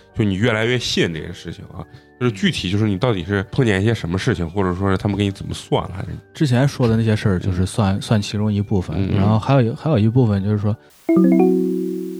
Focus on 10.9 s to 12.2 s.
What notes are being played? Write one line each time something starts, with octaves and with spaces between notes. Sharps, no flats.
E4
F#3
C4
E4
F#4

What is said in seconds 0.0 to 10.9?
就你越来越信这些事情啊。就是具体就是你到底是碰见一些什么事情，或者说是他们给你怎么算了，还是之前说的那些事儿就是算算其中一部分，然后还有还有一部分就是说